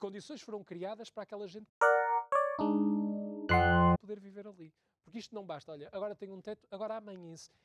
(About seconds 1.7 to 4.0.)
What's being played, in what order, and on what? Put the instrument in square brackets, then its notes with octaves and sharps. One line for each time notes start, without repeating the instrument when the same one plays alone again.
[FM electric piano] A#4 D5 F#5
C#5 D5
G#3 D4 D#4
[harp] F2 [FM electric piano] F#5 C6 F#6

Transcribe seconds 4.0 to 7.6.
poder viver ali. Porque isto não basta. Olha, agora tem um teto, agora amanhã-se.